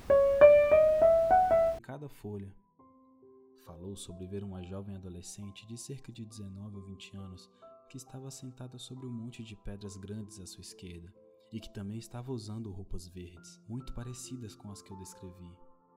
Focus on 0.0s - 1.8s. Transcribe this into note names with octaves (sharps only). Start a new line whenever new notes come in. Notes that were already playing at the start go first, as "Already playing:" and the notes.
C#5
D5
D#5
E5
F#5
E5